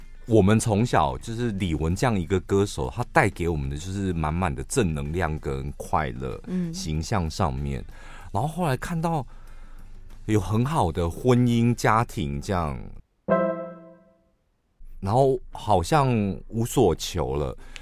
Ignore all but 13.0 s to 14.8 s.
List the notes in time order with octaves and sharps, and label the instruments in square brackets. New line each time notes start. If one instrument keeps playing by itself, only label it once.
[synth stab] F3 G3 E4 C5 E5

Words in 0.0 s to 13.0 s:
我们从小就是李玟这样一个歌手，她带给我们的就是满满的正能量跟快乐，嗯，形象上面。然后后来看到有很好的婚姻家庭这样。